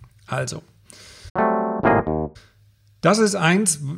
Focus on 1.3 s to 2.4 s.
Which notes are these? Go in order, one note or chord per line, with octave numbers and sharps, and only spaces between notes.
F#3 G3 A3 C4
G#1 A2 C3 A#3 G#4 D#5
D#2